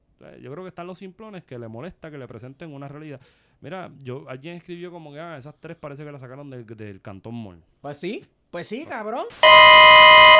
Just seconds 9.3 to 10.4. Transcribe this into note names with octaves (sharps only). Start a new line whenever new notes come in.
D#5 B5 C6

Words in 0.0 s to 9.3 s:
Eh, Yo creo que están los simplones que le molesta que le presenten una realidad. Mira, yo alguien escribió como que ah, esas tres parece que la sacaron del, del Cantón Mall. Pues sí, pues sí, cabrón.